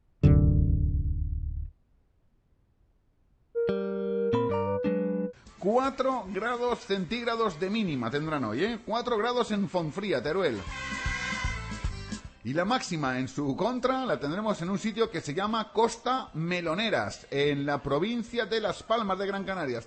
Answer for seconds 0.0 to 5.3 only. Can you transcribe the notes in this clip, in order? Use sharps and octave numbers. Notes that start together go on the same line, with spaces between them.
D1 C2 F#2 D3
A#4
G3
A#2 C4 B5
G2 D5 A#5
B4
F#3 G#3 D4 B4